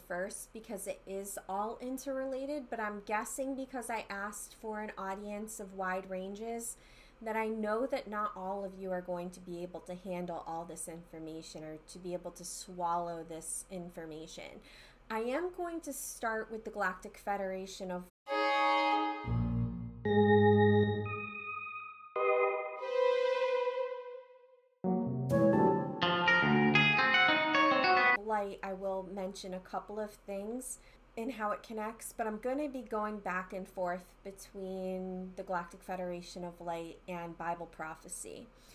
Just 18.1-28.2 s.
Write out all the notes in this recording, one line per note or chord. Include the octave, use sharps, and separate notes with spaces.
D#4 G#4 C#5
A#1
G#2 G#3 G#4 A#6
D#6
G4 B4 D#5 C6 D#6
B4 C5
F#3 A#3
C3
E3 G#3 C#5
D3 F#3 C4 G4 A5
F3
A#4
D2
G#4
C4
F#5
D#4
C#5
C4
F#4
B3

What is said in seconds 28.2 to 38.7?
Light. I will mention a couple of things in how it connects, but I'm going to be going back and forth between the Galactic Federation of Light and Bible prophecy.